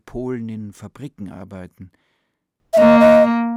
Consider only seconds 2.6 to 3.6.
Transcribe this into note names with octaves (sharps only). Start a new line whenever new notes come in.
E5
A#3 D#5
D#5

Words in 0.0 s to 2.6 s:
Polen, in Fabriken arbeiten.